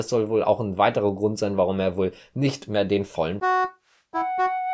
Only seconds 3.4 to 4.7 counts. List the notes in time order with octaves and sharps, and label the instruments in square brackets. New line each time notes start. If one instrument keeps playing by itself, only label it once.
[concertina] F#4
[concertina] E4 [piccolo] F#5
[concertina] F#4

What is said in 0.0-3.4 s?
Das soll wohl auch ein weiterer Grund sein, warum er wohl nicht mehr den vollen